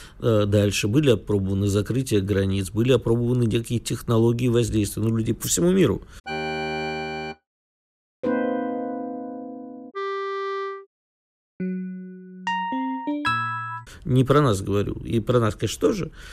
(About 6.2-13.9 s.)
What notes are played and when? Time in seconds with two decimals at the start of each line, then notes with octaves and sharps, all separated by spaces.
6.27 D#2 G5 F#6
8.23 A#3 C4 D#4 B4 C5
9.96 G4
11.60 F#3
12.47 A#5
12.72 C4
13.07 D4
13.25 A#2 B5 E6 G#6